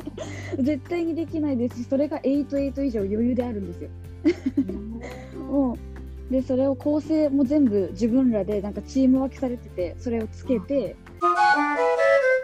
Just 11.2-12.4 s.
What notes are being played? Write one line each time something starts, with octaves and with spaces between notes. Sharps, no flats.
F4 D#6
F#5 G#5 C#6 F#6
D4 D5
B4 E5 G#5
C#5 D5 E5
C5